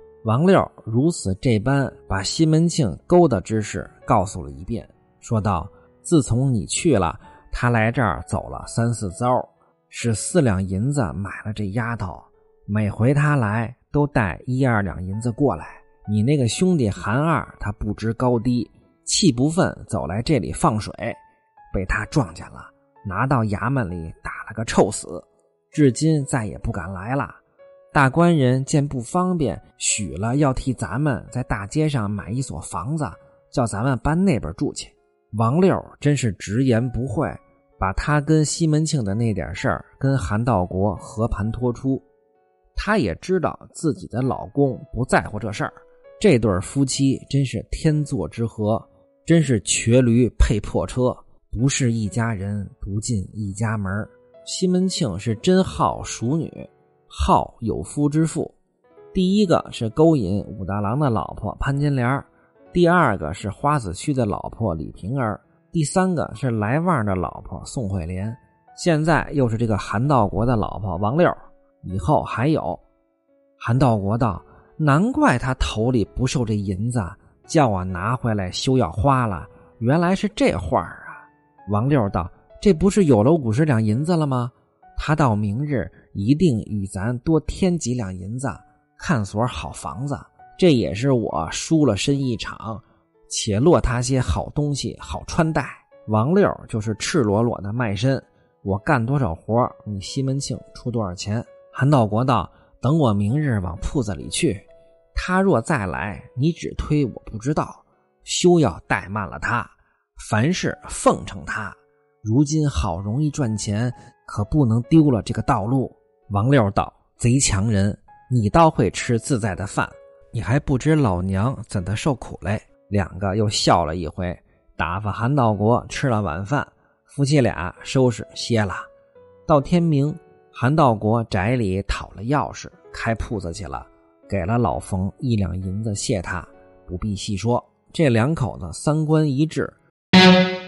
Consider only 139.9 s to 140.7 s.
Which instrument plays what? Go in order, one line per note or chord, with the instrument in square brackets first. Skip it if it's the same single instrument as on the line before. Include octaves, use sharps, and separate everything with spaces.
[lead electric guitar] F#3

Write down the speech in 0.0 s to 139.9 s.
王六如此这般把西门庆勾搭之事告诉了一遍，说道：“自从你去了，他来这儿走了三四遭，是四两银子买了这丫头，每回他来都带一二两银子过来。你那个兄弟韩二，他不知高低。”气不忿，走来这里放水，被他撞见了，拿到衙门里打了个臭死，至今再也不敢来了。大官人见不方便，许了要替咱们在大街上买一所房子，叫咱们搬那边住去。王六真是直言不讳，把他跟西门庆的那点事儿跟韩道国和盘托出。他也知道自己的老公不在乎这事儿，这对夫妻真是天作之合。真是瘸驴配破车，不是一家人不进一家门西门庆是真好淑女，好有夫之妇。第一个是勾引武大郎的老婆潘金莲第二个是花子虚的老婆李瓶儿，第三个是来旺的老婆宋惠莲，现在又是这个韩道国的老婆王六，以后还有。韩道国道，难怪他头里不受这银子。叫我拿回来休要花了，原来是这话啊！王六道：“这不是有了五十两银子了吗？他到明日一定与咱多添几两银子，看所好房子。这也是我输了身一场，且落他些好东西好穿戴。王六就是赤裸裸的卖身，我干多少活，你西门庆出多少钱。”韩道国道：“等我明日往铺子里去。”他若再来，你只推我不知道，休要怠慢了他。凡事奉承他。如今好容易赚钱，可不能丢了这个道路。王六道：“贼强人，你倒会吃自在的饭，你还不知老娘怎的受苦嘞。”两个又笑了一回，打发韩道国吃了晚饭，夫妻俩收拾歇了。到天明，韩道国宅里讨了钥匙，开铺子去了。给了老冯一两银子谢他，不必细说。这两口子三观一致，